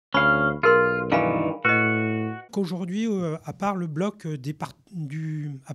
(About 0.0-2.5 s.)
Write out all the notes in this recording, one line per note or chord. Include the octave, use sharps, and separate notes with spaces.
D2 C#4 F5 B5
B1 F4 G#4 A#4 C6
G2 D#3 E3 F5 G#5 B5
A2 F#4 B4 D#5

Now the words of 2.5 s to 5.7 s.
qu'aujourd'hui, à part le bloc à